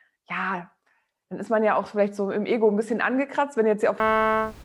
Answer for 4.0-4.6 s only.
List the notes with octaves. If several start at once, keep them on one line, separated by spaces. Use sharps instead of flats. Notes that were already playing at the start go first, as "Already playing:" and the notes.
Already playing: A3